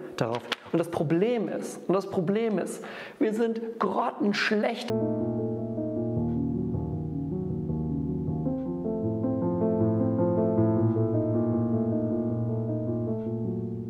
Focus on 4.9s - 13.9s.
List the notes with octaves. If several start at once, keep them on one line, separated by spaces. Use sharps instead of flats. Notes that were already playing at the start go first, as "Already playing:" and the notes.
Already playing: A#2 A3 A4
D#4
A#2
A4
A3
D#4
A#2
D#2
C#3
F#3
D#2
D#2
C#3
F#3
D#2
D#2
C#3
F#3
D#2
C4
F3
A3
A2
C4
F3
A3
A2
C4
F3
A3
A2
A#2
A3
D#4
A#2
A#2
A3
D#4
A#2
A#2
A3
D#4
A#2
A3
A#2
F#3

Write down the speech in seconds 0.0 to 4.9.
darauf. Und das Problem ist, und das Problem ist, wir sind grottenschlecht